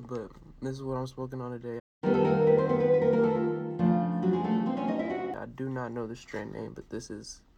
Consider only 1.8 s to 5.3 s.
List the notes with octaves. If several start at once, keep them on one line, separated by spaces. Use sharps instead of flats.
D#3 G3 B3 A#4
A4
A#3 A#4
B3 B4
C4 C5
B3 B4
B3 B4
B4
A#3 A#4
A#3 A#4
A3 A4
F4
C#3 F3 A3 D4
F#3 F#4
G#3 G#4
A3 A4
C4 C5
C#4 C#5
D#4 D#5
E4 E5
F#4 F#5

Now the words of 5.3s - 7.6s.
I do not know the strain name, but this is